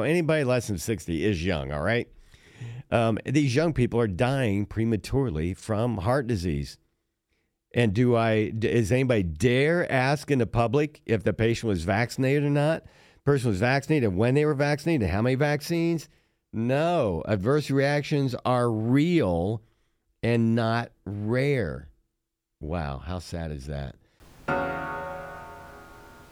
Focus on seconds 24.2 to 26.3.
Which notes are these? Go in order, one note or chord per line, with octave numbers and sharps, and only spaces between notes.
E2 C#3 F#4 C#5 F6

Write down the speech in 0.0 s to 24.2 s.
anybody less than 60 is young, all right? Um, these young people are dying prematurely from heart disease. And do I, does anybody dare ask in the public if the patient was vaccinated or not? Person was vaccinated, when they were vaccinated, how many vaccines? No, adverse reactions are real and not rare. Wow, how sad is that?